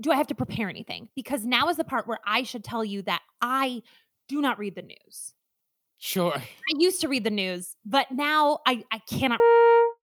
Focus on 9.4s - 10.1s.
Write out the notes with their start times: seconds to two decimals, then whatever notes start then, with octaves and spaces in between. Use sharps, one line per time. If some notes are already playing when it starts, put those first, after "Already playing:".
Already playing: A#4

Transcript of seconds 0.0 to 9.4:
do I have to prepare anything? Because now is the part where I should tell you that I do not read the news. Sure. I used to read the news, but now I, I cannot